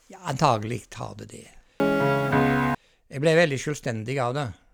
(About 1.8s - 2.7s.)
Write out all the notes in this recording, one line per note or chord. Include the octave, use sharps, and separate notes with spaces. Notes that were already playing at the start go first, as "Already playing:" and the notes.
Already playing: E3 G#3 C#4
C#3
C#2 B3